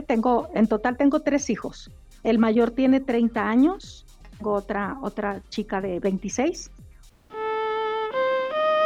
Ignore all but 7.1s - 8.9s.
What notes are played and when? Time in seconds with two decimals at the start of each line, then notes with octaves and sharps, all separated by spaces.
7.33 A4
8.13 C5
8.53 D#5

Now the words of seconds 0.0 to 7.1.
Tengo, en total tengo tres hijos. El mayor tiene 30 años, tengo otra, otra chica de 26